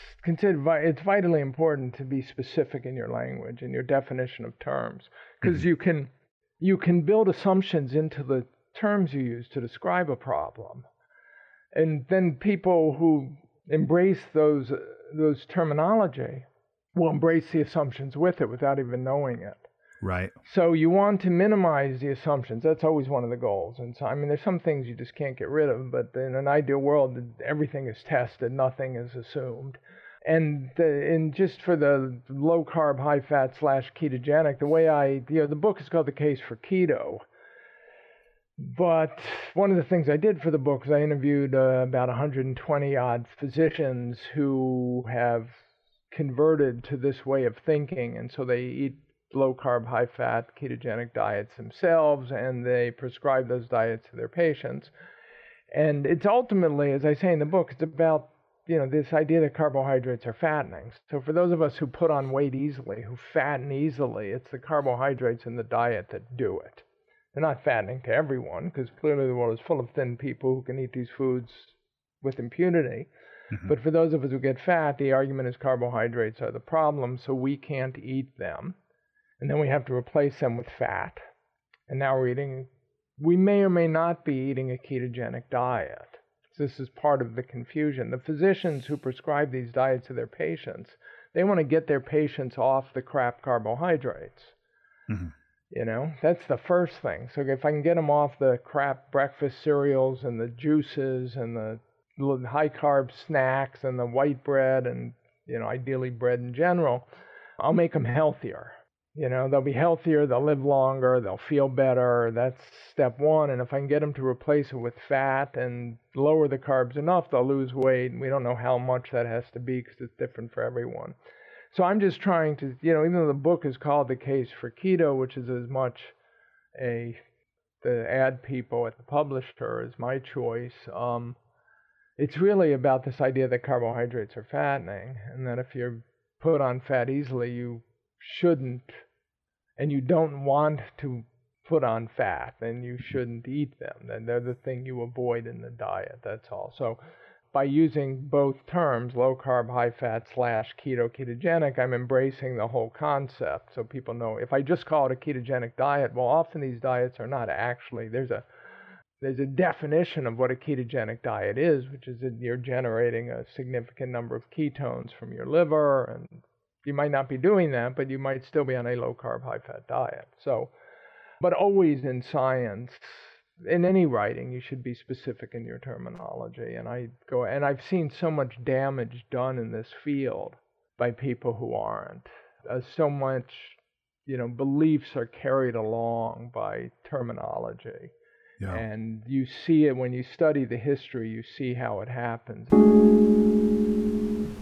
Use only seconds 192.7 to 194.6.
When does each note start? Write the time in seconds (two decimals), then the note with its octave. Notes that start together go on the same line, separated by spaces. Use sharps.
192.72 G#3 A3 D4 F#4 G#4